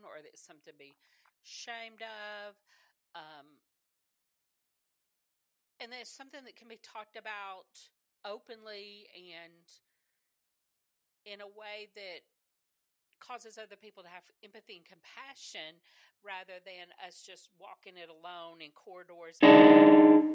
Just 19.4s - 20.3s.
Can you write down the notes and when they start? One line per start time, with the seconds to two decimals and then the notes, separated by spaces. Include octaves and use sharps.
19.43 D4 D#4 G#4